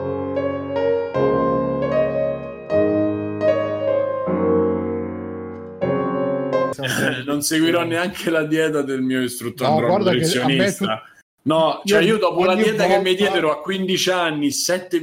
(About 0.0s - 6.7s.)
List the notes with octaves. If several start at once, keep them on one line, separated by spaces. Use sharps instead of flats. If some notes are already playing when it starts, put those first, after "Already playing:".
Already playing: F#2 C#3 F#3 C#4 C5
C#5
A#4
C#2 C#3 F3 A#3 F4 C5
C#5
D#5
G#2 D#3 G#3 D#5
D#5
C#5
C5
F#2 D#3 F#3 A#3
C#3 F#3 C4 C#5
C5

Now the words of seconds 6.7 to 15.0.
Se non, non seguirò neanche la dieta del mio istruttore No, guarda che nutrizionista. a me No, cioè Io io dopo la dieta che mi volta- diedero a 15 anni, sette